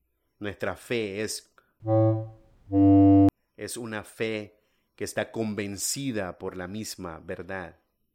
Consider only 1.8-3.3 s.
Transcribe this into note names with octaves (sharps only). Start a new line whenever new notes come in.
A2
G2